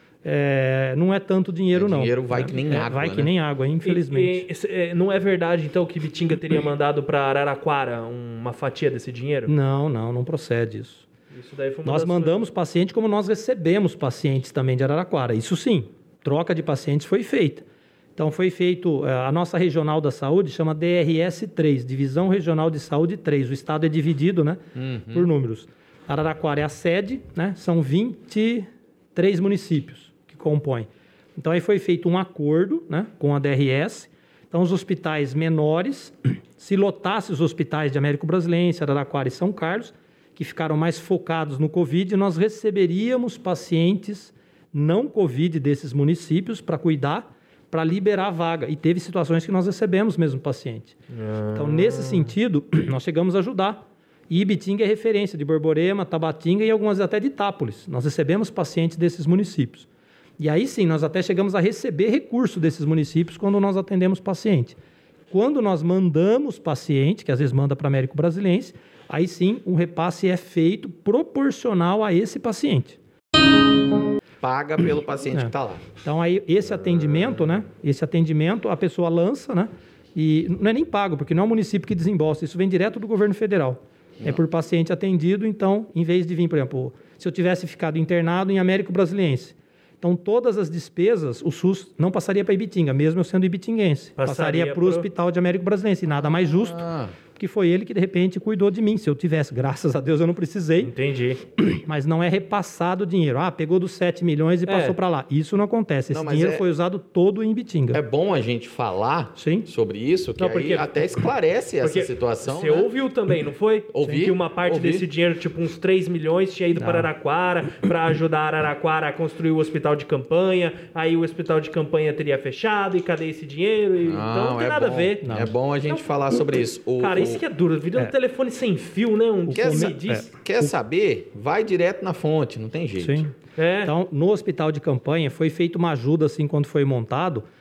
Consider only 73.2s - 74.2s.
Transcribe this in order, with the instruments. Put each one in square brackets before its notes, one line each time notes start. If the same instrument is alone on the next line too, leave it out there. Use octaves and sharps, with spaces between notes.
[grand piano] C#3 [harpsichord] D#4
[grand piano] G#3
C#3
G#3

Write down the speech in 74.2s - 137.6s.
Paga pelo paciente É. que está lá. Então aí esse atendimento, né? Esse atendimento a pessoa lança, né? E não é nem pago, porque não é o município que desembolsa, isso vem direto do governo federal. É por paciente atendido, então, em vez de vir, por exemplo, se eu tivesse ficado internado em Américo Brasiliense, então todas as despesas, o SUS não passaria para Ibitinga, mesmo eu sendo ibitinguense. Passaria para o pro- Hospital de Américo Brasiliense. E nada mais justo, Ah. Porque foi ele que, de repente, cuidou de mim. Se eu tivesse, graças a Deus, eu não precisei, Entendi. mas não é repassado o dinheiro. Ah, pegou dos 7 milhões e É. passou para lá. Isso não acontece. Esse Não, dinheiro é- foi usado todo em Ibitinga. É bom a gente falar Sim. sobre isso, que Não, aí porque- até esclarece essa Porque situação. Você né? ouviu também, não foi? Ouvi, Que uma parte ouvi. desse dinheiro, tipo uns 3 milhões, tinha ido para Araraquara para ajudar Araraquara a construir o hospital de campanha. Aí o hospital de campanha teria fechado e cadê esse dinheiro? E- então não tem é nada bom, a ver. É bom a gente falar sobre isso. O- Cara, o- isso que é duro. Vida um telefone sem fio, né? Um Quer, sa- me diz. quer saber? Vai direto na fonte, não tem jeito. Sim. É. Então, no hospital de campanha foi feita uma ajuda assim quando foi montado,